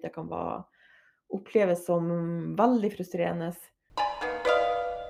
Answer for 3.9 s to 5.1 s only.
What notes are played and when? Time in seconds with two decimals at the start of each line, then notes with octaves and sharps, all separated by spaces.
3.97 D5 G#5 A#5 B5
4.21 D#3 A#3 B3
4.45 B4 D5 D#5 F5